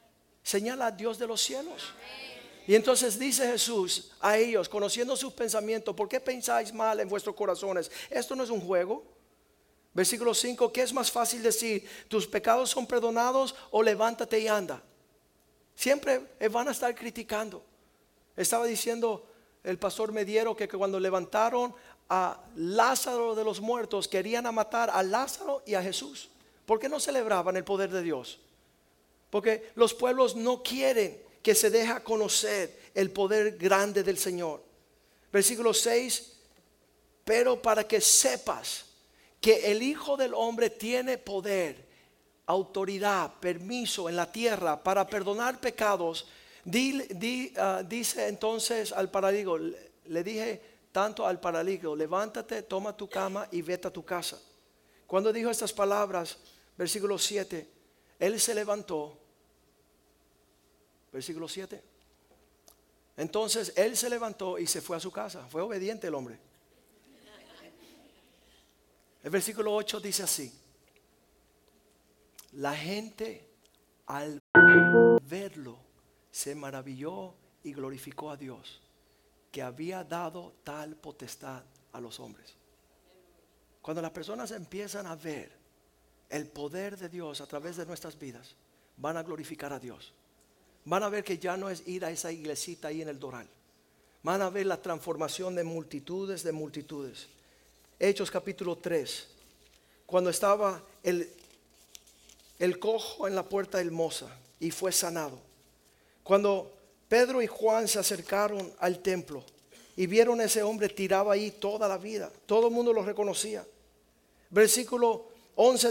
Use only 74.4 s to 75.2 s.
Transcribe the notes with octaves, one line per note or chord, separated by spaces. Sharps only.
F3 F#6
F3
A#3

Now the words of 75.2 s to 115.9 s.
verlo se maravilló y glorificó a Dios que había dado tal potestad a los hombres. Cuando las personas empiezan a ver el poder de Dios a través de nuestras vidas, van a glorificar a Dios. Van a ver que ya no es ir a esa iglesita ahí en el Doral. Van a ver la transformación de multitudes, de multitudes. Hechos capítulo 3, cuando estaba el, el cojo en la puerta del Moza y fue sanado. Cuando Pedro y Juan se acercaron al templo y vieron a ese hombre tirado ahí toda la vida, todo el mundo lo reconocía. Versículo 11